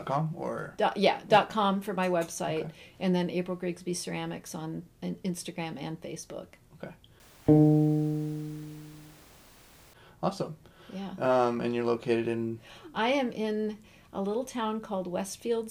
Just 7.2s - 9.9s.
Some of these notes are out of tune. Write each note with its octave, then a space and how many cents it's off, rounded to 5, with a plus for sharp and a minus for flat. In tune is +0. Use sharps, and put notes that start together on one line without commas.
D#3 -40